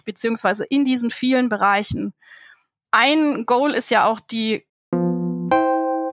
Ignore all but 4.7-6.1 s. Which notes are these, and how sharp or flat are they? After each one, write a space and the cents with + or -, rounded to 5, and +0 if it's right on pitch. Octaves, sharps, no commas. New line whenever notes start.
F3 +0 B3 +0
E4 -30 C5 +0 G5 +0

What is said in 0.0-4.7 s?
beziehungsweise in diesen vielen Bereichen. Ein Goal ist ja auch die